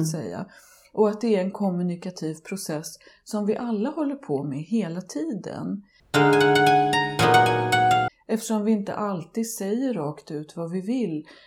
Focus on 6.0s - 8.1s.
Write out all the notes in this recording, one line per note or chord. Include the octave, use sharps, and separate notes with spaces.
D3 G#3 D#4 F5
G#5
F#5
F#5
G#5
A#5
A#2 F#3 B3 D#4 G#5
F#5
G#5
F#5
F5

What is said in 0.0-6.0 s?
att säga. Och att det är en kommunikativ process som vi alla håller på med hela tiden.